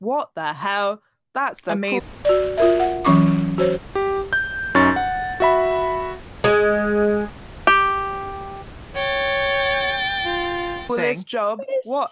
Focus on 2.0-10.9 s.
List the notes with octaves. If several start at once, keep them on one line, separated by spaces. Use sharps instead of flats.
F#4 D5
F4 A#4 E5
F#5
E3 F#3 C#4 C#6 D6
F#4 C5 C#5
G4
G6
F#2 C#4 D#4 C#6 A6
F#5
F#4 E5 B5
G#3
G4
C#5 G5 A6
F4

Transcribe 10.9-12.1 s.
coolest job. What?